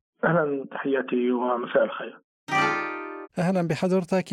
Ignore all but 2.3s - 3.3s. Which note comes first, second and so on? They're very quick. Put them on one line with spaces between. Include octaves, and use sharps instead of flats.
D#4 G4 D5 F4 A4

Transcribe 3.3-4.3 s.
أهلا بحضرتك.